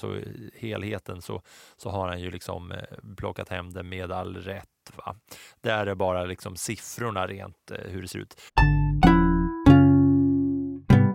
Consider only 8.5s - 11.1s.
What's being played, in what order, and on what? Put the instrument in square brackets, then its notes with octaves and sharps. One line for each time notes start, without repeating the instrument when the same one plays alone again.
[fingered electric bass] G#1 D3 [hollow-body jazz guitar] A5
[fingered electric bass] D#1 F3 C#4 [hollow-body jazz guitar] E4 F#5
[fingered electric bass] F#2 C#3 [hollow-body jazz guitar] C#4 F4
[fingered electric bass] G#2 C3 [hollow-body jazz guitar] G3 B3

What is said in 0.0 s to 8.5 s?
Så i helheten så, så har han ju liksom eh, plockat hem det med all rätt. Va? Där är bara liksom siffrorna rent eh, hur det ser ut.